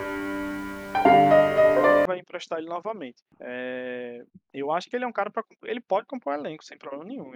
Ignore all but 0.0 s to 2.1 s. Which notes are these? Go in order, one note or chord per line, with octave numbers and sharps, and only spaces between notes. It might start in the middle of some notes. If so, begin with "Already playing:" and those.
Already playing: G2
G5
G2 D3 F5
D#5
D#5
C5
D5